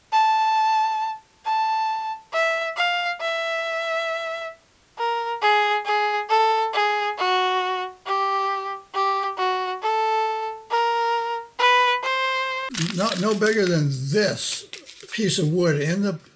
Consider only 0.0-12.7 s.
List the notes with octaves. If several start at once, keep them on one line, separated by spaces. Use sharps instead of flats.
A5
A5
E5
F5
E5
A#4
G#4
G#4
A4
G#4
F#4
G4
G4
F#4
A4
A#4
B4
C5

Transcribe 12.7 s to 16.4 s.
no, no bigger than this piece of wood in the